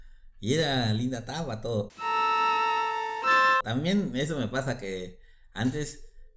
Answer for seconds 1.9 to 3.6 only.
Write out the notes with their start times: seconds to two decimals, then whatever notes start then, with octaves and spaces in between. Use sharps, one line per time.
2.02 A4 A#5 E6
3.24 C5 E6 A6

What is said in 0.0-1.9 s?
Y era linda tapa, todo.